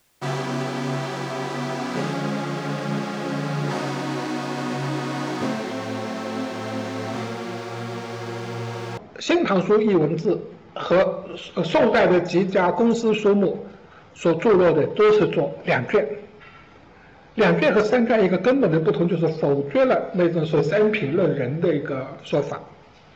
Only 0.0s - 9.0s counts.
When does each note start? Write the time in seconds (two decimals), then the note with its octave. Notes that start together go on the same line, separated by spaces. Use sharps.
0.21 C#3 F#3 B3 E4 G4
1.94 D3 F3 G#3 C#4
3.67 C#3 F#3 B3 D#4 F#4
5.40 A2 F#3 A3 C4
7.13 A#2 F#3 A#3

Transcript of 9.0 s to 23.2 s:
《新唐书》译文字和宋代的几家公司书目所著落的都是做两卷，两卷和三卷一个根本的不同就是否决了那种说三品论人的一个说法。